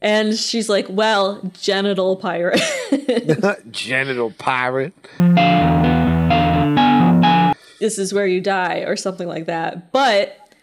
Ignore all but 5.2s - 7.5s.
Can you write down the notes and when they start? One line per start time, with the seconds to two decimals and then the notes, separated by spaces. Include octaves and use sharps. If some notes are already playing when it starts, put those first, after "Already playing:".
Already playing: F3
5.37 D3 F5
5.61 E2
5.84 B3
6.07 E2
6.30 D3 F5
6.53 D3
6.77 B3 G#5
7.00 F3
7.23 D3 G#5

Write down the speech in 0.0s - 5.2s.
And she's like, "Well, genital pirate." Genital pirate.